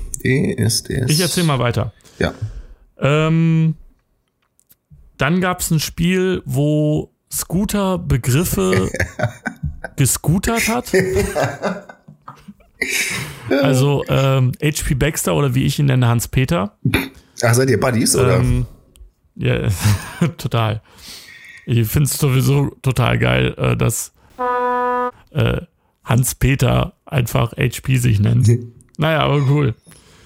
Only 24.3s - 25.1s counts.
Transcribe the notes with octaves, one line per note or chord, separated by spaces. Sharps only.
B3